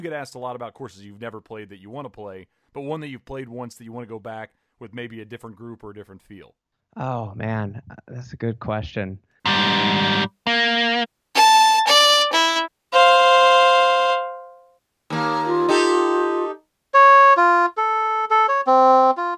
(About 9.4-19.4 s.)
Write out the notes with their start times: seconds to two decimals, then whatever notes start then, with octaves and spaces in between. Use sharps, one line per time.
9.46 G#2 G3
10.47 A#3
11.35 A5
11.87 D5
12.33 E4
12.93 C5 F5
15.10 D#2 A#3
15.47 F4
15.69 D#4 G4 A4
16.94 C#5
17.37 F4
17.77 A4
18.30 A4
18.48 C#5
18.67 C4
19.17 F4